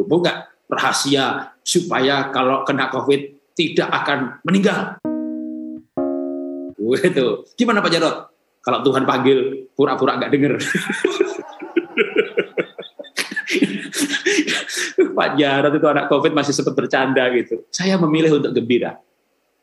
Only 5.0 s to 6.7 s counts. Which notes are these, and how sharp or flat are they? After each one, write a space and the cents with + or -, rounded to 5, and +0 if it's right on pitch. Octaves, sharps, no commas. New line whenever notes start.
B3 -10 D#4 +0
C#4 -20 F4 +0 D#5 +0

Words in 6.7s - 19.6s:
Gitu. Gimana Pak Jarot? Kalau Tuhan panggil, pura-pura nggak dengar. Pak Jarod itu anak COVID masih sempat bercanda gitu. Saya memilih untuk gembira.